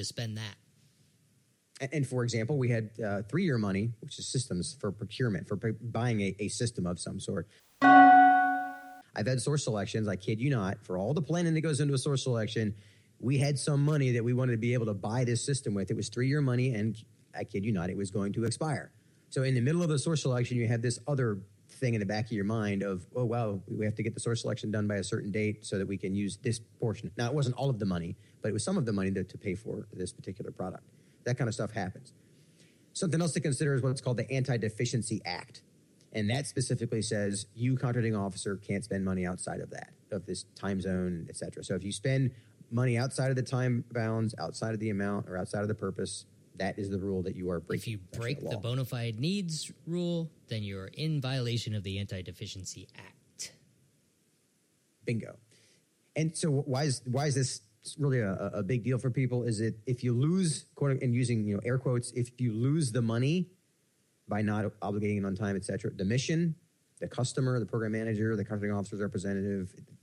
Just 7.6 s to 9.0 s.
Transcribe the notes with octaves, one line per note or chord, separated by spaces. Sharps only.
C#4 F#5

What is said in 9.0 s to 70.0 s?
I've had source selections, I kid you not, for all the planning that goes into a source selection. We had some money that we wanted to be able to buy this system with. It was three year money, and I kid you not, it was going to expire. So in the middle of the source selection, you had this other thing in the back of your mind of, oh, wow, we have to get the source selection done by a certain date so that we can use this portion. Now, it wasn't all of the money, but it was some of the money to, to pay for this particular product. That kind of stuff happens. Something else to consider is what's called the Anti Deficiency Act. And that specifically says you, contracting officer, can't spend money outside of that, of this time zone, et cetera. So if you spend money outside of the time bounds, outside of the amount, or outside of the purpose, that is the rule that you are breaking. If you break the, bona fide needs rule, then you're in violation of the Anti Deficiency Act. Bingo. And so, why is why is this really a, a big deal for people? Is it if you lose quote and using you know air quotes, if you lose the money by not obligating it on time, et cetera, the mission, the customer, the program manager, the contracting officer's representative,